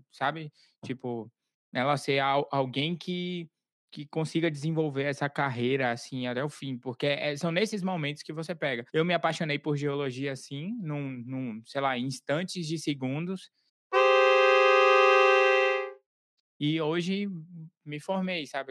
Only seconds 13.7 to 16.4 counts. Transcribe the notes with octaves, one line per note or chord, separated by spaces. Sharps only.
G4 G#4 C5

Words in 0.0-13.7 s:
sabe? Tipo, ela ser alguém que, que consiga desenvolver essa carreira assim até o fim, porque é, são nesses momentos que você pega. Eu me apaixonei por geologia assim, num, num sei lá, instantes de segundos